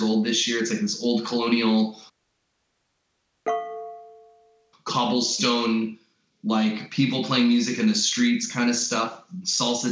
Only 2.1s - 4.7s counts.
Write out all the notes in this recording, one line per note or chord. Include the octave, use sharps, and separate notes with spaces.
A4 F5 C#6